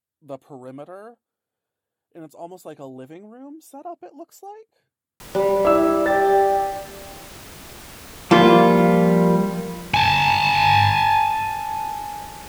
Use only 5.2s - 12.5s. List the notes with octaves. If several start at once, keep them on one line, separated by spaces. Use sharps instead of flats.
G3
E4 D5 E6
G4 D5 A6
F3 G3 A#3 F4
G#5 A5